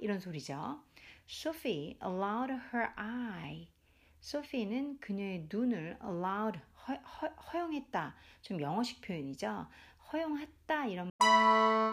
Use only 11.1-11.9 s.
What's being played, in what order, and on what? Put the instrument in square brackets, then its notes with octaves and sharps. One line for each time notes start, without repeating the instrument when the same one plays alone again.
[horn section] A3 [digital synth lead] B5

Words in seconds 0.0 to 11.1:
이런 소리죠. Sophie allowed her eye. 소피는 그녀의 눈을 allowed 허, 허, 허용했다. 좀 영어식 표현이죠. 허용했다 이런